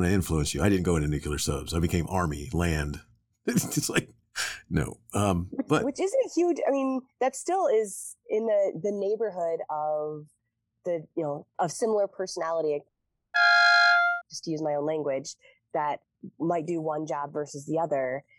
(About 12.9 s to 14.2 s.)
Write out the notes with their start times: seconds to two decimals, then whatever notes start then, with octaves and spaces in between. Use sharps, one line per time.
13.36 F5 G#5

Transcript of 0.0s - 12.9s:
to influence you. I didn't go into nuclear subs. I became army land. it's like no. Um, but which isn't a huge. I mean, that still is in the the neighborhood of the you know of similar personality.